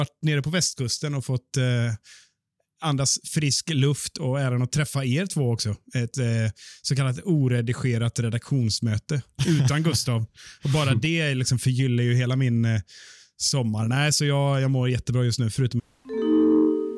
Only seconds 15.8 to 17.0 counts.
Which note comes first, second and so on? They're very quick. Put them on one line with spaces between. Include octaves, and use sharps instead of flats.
C4 A4 A#3 G4 D#4